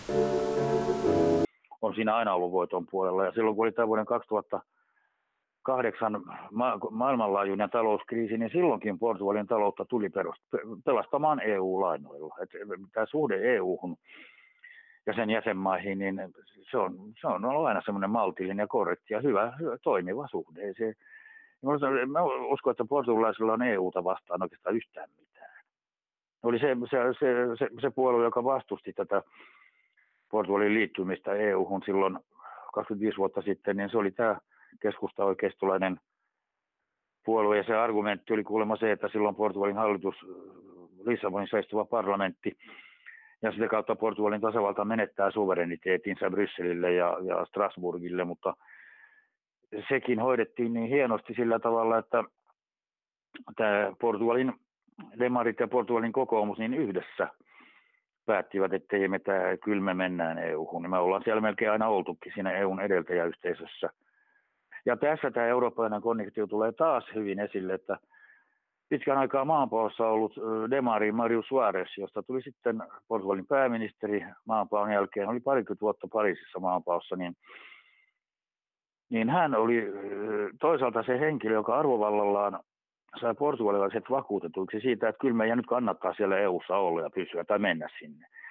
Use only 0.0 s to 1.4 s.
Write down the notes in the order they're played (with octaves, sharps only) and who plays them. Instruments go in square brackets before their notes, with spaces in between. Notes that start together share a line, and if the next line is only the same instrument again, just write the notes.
[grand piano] C#3 G#3 D4 [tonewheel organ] F#4 A4
[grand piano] C#3 F#3 A3 C#4
[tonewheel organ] A4
[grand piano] F#2 C#3 E3 B3 D4 [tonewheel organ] E4 G#4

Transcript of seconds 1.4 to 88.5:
on siinä aina ollut voiton puolella. Ja silloin kun oli tämä vuoden 2008 ma- maailmanlaajuinen talouskriisi, niin silloinkin Portugalin taloutta tuli pelastamaan EU-lainoilla. Et tämä suhde EU-hun ja sen jäsenmaihin, niin se on, se on ollut aina semmoinen maltillinen ja korrekti ja hyvä, hyvä toimiva suhde. Se, Mä uskon, että portugalaisilla on EUta vastaan oikeastaan yhtään mitään. Oli se, se, se, se, se puolue, joka vastusti tätä Portugalin liittymistä EU-hun silloin 25 vuotta sitten, niin se oli tämä keskusta oikeistolainen puolue. Ja se argumentti oli kuulemma se, että silloin Portugalin hallitus, Lissabonissa istuva parlamentti, ja sitä kautta Portugalin tasavalta menettää suvereniteetinsa Brysselille ja, ja Strasbourgille, mutta– sekin hoidettiin niin hienosti sillä tavalla, että tämä Portugalin demarit ja Portugalin kokoomus niin yhdessä päättivät, että ei me tämä, kyllä me mennään EU-hun. Me ollaan siellä melkein aina oltukin siinä EUn edeltäjäyhteisössä. Ja tässä tämä eurooppalainen konnektio tulee taas hyvin esille, että pitkän aikaa maanpaossa ollut demari Mario Suarez, josta tuli sitten Portugalin pääministeri maanpaon jälkeen, oli parikymmentä vuotta Pariisissa maanpaossa, niin, niin hän oli toisaalta se henkilö, joka arvovallallaan sai portugalilaiset vakuutetuiksi siitä, että kyllä meidän nyt kannattaa siellä EU-ssa olla ja pysyä tai mennä sinne.